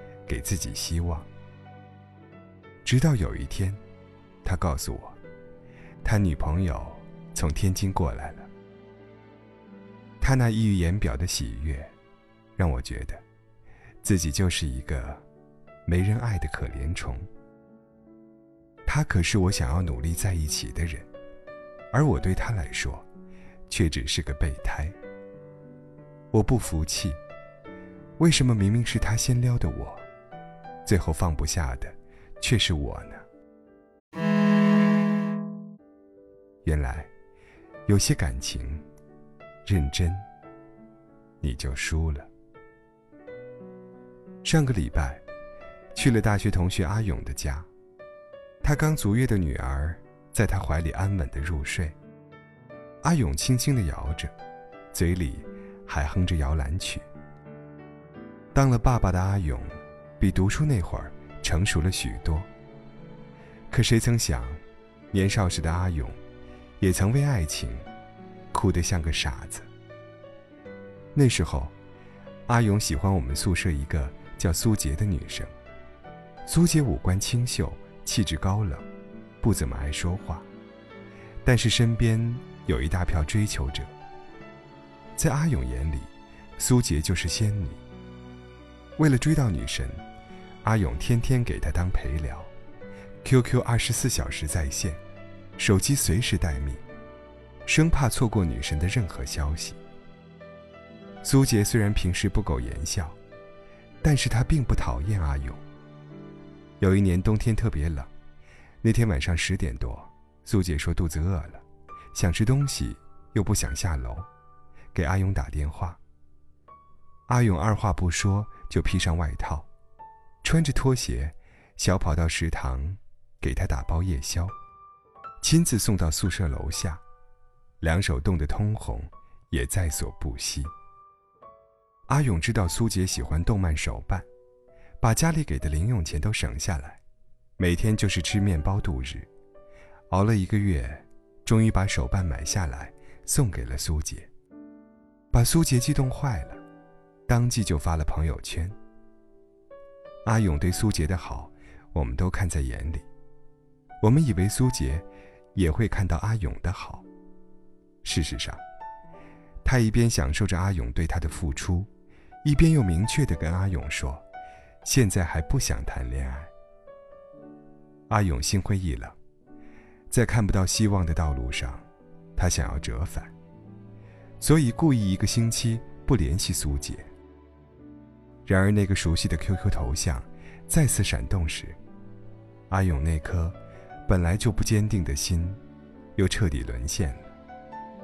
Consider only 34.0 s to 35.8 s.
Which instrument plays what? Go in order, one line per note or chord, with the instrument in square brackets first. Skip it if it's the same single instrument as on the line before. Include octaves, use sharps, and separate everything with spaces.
[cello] E3 G#3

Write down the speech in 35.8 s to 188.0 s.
原来，有些感情，认真。你就输了。上个礼拜，去了大学同学阿勇的家，他刚足月的女儿在他怀里安稳的入睡，阿勇轻轻的摇着，嘴里还哼着摇篮曲。当了爸爸的阿勇，比读书那会儿成熟了许多。可谁曾想，年少时的阿勇，也曾为爱情，哭得像个傻子。那时候，阿勇喜欢我们宿舍一个叫苏杰的女生。苏杰五官清秀，气质高冷，不怎么爱说话，但是身边有一大票追求者。在阿勇眼里，苏杰就是仙女。为了追到女神，阿勇天天给她当陪聊，QQ 二十四小时在线，手机随时待命，生怕错过女神的任何消息。苏杰虽然平时不苟言笑，但是他并不讨厌阿勇。有一年冬天特别冷，那天晚上十点多，苏姐说肚子饿了，想吃东西又不想下楼，给阿勇打电话。阿勇二话不说就披上外套，穿着拖鞋，小跑到食堂，给他打包夜宵，亲自送到宿舍楼下，两手冻得通红，也在所不惜。阿勇知道苏杰喜欢动漫手办，把家里给的零用钱都省下来，每天就是吃面包度日，熬了一个月，终于把手办买下来送给了苏杰，把苏杰激动坏了，当即就发了朋友圈。阿勇对苏杰的好，我们都看在眼里，我们以为苏杰也会看到阿勇的好，事实上，他一边享受着阿勇对他的付出。一边又明确的跟阿勇说：“现在还不想谈恋爱。”阿勇心灰意冷，在看不到希望的道路上，他想要折返，所以故意一个星期不联系苏姐。然而那个熟悉的 QQ 头像 再次闪动时，阿勇那颗本来就不坚定的心，又彻底沦陷了。